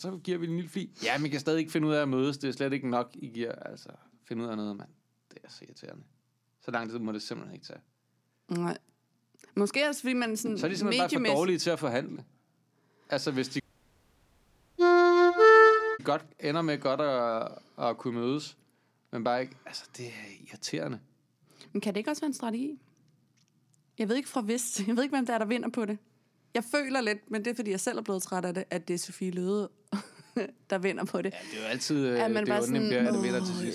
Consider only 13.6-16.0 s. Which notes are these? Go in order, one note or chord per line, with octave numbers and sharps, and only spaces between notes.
F4
A4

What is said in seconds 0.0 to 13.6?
så giver vi en lille fli. Ja, men kan stadig ikke finde ud af at mødes. Det er slet ikke nok, I giver. Altså, finde ud af noget, mand. Det er så irriterende. Så lang tid må det simpelthen ikke tage. Nej. Måske også, fordi man sådan Så er de simpelthen bare for dårlige til at forhandle. Altså, hvis de